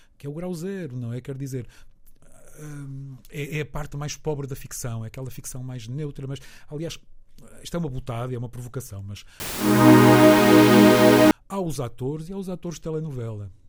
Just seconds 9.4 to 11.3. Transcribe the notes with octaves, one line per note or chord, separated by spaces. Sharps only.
B2 G#3 D#4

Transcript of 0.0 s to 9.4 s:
que é o grau zero, não é? Quer dizer, é, é, a parte mais pobre da ficção, é aquela ficção mais neutra, mas aliás, isto é uma botada, é uma provocação, mas